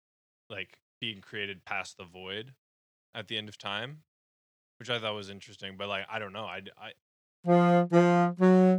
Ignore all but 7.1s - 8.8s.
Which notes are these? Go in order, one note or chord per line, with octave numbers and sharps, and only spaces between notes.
F3
F3
F#3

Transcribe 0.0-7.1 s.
like being created past the void at the end of time, which I thought was interesting. But like, I don't know. I, I